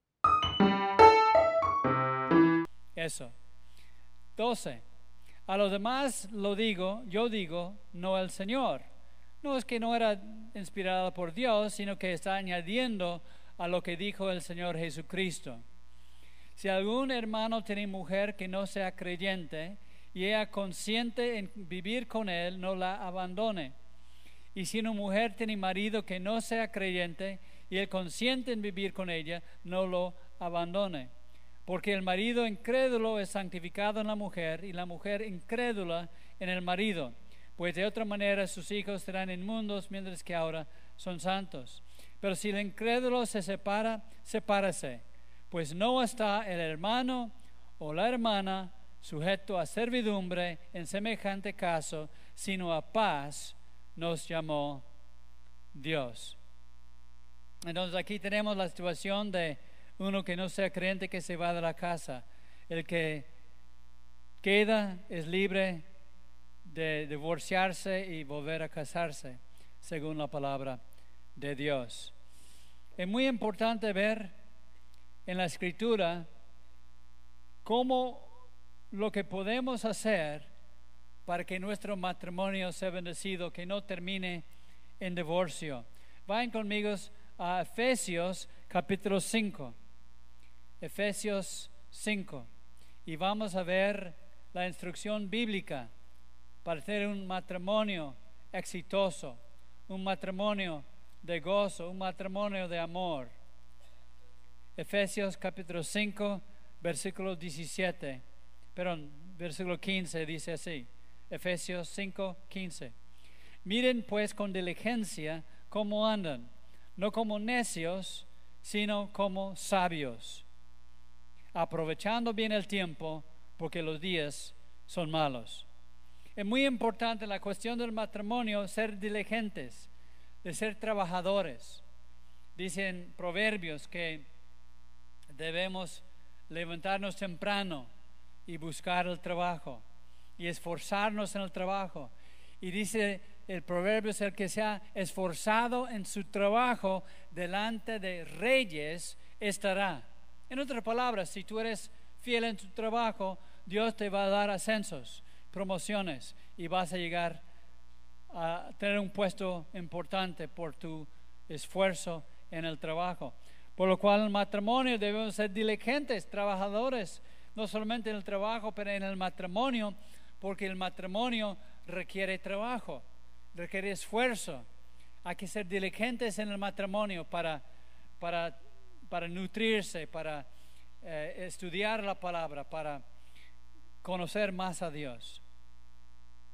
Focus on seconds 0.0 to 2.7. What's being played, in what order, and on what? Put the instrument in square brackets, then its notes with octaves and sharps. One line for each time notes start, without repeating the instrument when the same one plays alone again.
[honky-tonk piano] D#6
F#7
G3
A4
E5
C#6
C3
E3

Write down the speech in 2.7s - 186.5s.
eso. 12. A los demás lo digo, yo digo, no el Señor. No es que no era inspirada por Dios, sino que está añadiendo a lo que dijo el Señor Jesucristo. Si algún hermano tiene mujer que no sea creyente y ella consciente en vivir con él, no la abandone. Y si una mujer tiene marido que no sea creyente y él consciente en vivir con ella, no lo abandone. Porque el marido incrédulo es santificado en la mujer y la mujer incrédula en el marido. Pues de otra manera sus hijos serán inmundos mientras que ahora son santos. Pero si el incrédulo se separa, sepárase pues no está el hermano o la hermana sujeto a servidumbre en semejante caso, sino a paz nos llamó Dios. Entonces aquí tenemos la situación de uno que no sea creyente que se va de la casa. El que queda es libre de divorciarse y volver a casarse, según la palabra de Dios. Es muy importante ver en la escritura cómo lo que podemos hacer para que nuestro matrimonio sea bendecido, que no termine en divorcio. Vayan conmigo a Efesios capítulo 5. Efesios 5. Y vamos a ver la instrucción bíblica para tener un matrimonio exitoso, un matrimonio de gozo, un matrimonio de amor. Efesios capítulo 5, versículo 17. Perdón, versículo 15 dice así. Efesios 5, 15. Miren pues con diligencia cómo andan, no como necios, sino como sabios, aprovechando bien el tiempo, porque los días son malos. Es muy importante la cuestión del matrimonio ser diligentes, de ser trabajadores. Dicen proverbios que debemos levantarnos temprano y buscar el trabajo y esforzarnos en el trabajo. Y dice el proverbio es el que se ha esforzado en su trabajo delante de reyes estará. En otras palabras, si tú eres fiel en tu trabajo, Dios te va a dar ascensos, promociones y vas a llegar a tener un puesto importante por tu esfuerzo en el trabajo. Por lo cual en el matrimonio debemos ser diligentes, trabajadores, no solamente en el trabajo, pero en el matrimonio, porque el matrimonio requiere trabajo, requiere esfuerzo. Hay que ser diligentes en el matrimonio para, para, para nutrirse, para eh, estudiar la palabra, para conocer más a Dios.